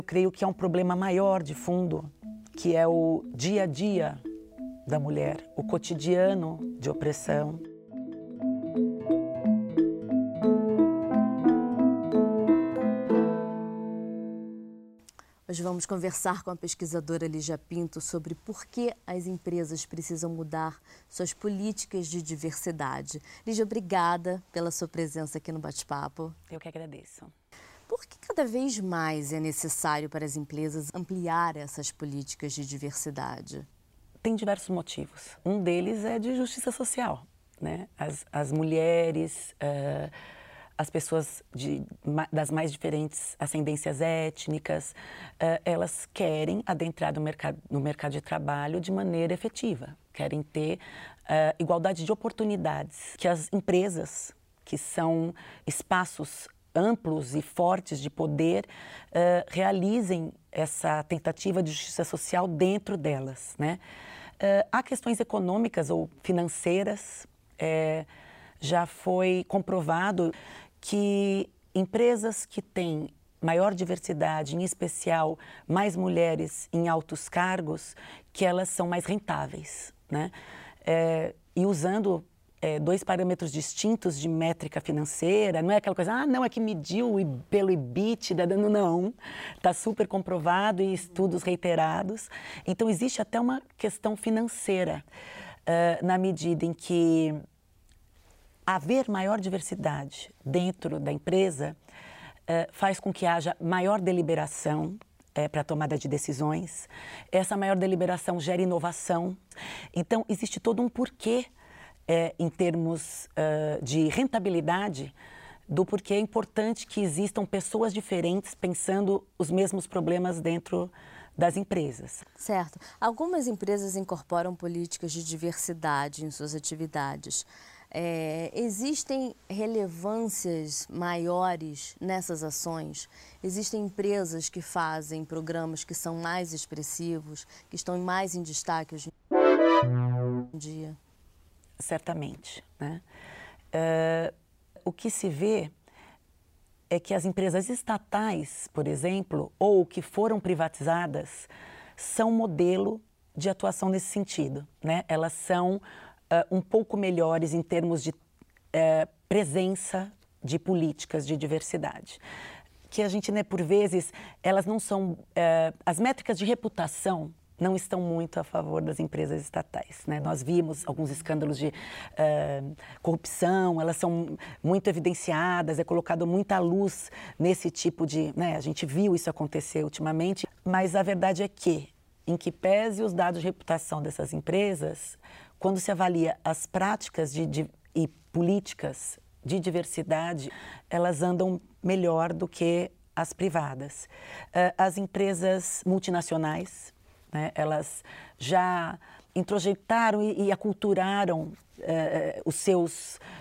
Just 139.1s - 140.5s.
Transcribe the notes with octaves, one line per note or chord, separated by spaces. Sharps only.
D4 E4 F#4 A4 C5
E4 B4 D5 D#5 B5
B2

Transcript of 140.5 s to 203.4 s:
em dia? Certamente. Né? Uh, o que se vê é que as empresas estatais, por exemplo, ou que foram privatizadas, são modelo de atuação nesse sentido. Né? Elas são uh, um pouco melhores em termos de uh, presença de políticas de diversidade. Que a gente, né, por vezes, elas não são. as métricas de reputação não estão muito a favor das empresas estatais. Né? Nós vimos alguns escândalos de uh, corrupção, elas são muito evidenciadas, é colocado muita luz nesse tipo de. Né? A gente viu isso acontecer ultimamente, mas a verdade é que, em que pese os dados de reputação dessas empresas, quando se avalia as práticas de, de, e políticas de diversidade, elas andam melhor do que as privadas. Uh, as empresas multinacionais, né? Elas já introjetaram e, e aculturaram eh, os seus